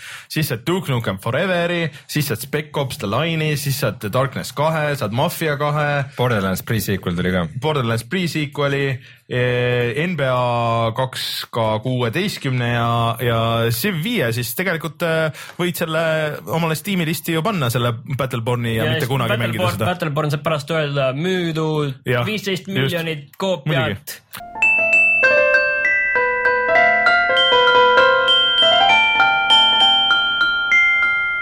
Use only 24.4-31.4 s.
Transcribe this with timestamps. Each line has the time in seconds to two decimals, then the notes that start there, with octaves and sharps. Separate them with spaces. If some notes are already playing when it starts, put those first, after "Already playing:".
Already playing: F5
24.55 A5
24.62 E7
24.78 E5
24.93 E7
25.23 C5 G6
25.30 D5
25.37 C5
25.54 G6
25.85 B6
26.15 B4 G6
26.45 B4 G6
26.68 E5
26.75 F5 B6
27.06 F5 F6
27.29 C5
27.37 G7
27.52 B4
27.67 F6
27.75 B4
27.97 C5 F6
28.28 G7
28.58 E5 G7
28.72 F5
28.81 G5
28.89 A5 D7
29.15 A5
29.19 G5 F6
29.50 A5 G7
29.73 A5
29.80 G5 G7
30.11 F6
30.41 F6
30.72 C7
31.02 F6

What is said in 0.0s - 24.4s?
siis saad Duke Nukem Foreveri, siis saad Spec Ops The Line'i, siis saad Darkness kahe, saad Mafia kahe, Borderlands pre-sequel tuli ka. Borderlands pre-sequel'i, NBA kaks ka kuueteistkümne ja, ja Civ viie, siis tegelikult äh, võid selle omale Steam'i listi ju panna, selle Battleborni ja, ja mitte kunagi mängida seda. Battleborn saab pärast öelda müüdud viisteist miljonit koopiat,